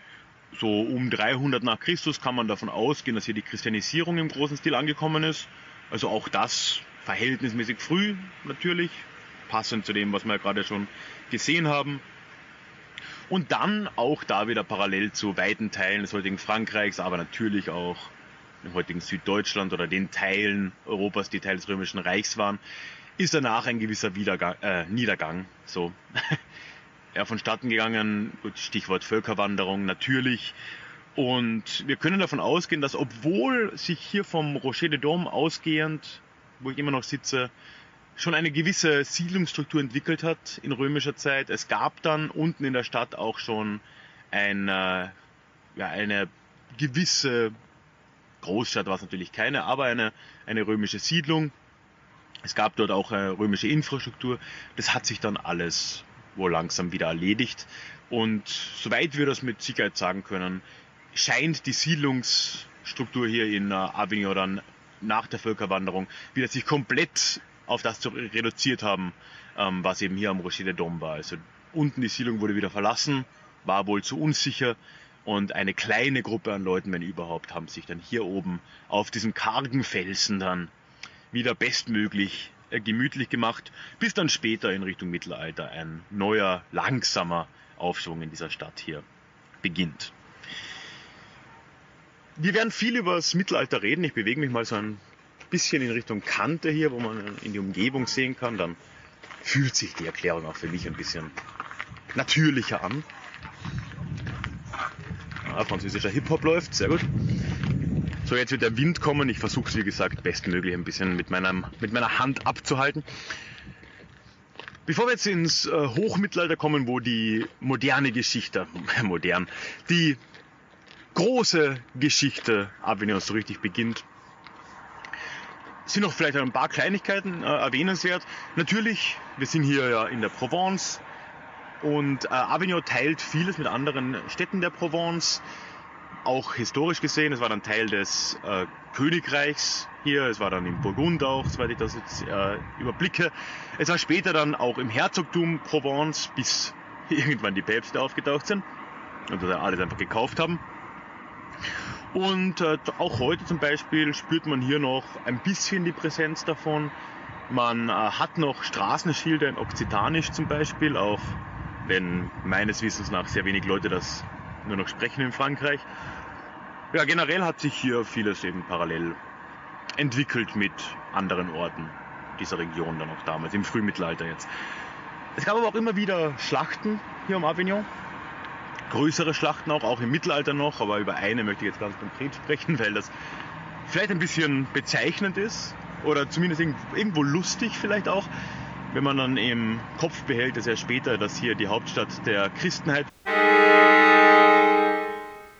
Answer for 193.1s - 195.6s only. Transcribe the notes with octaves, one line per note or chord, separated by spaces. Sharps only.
G3 G#3 D#4 G#4 A4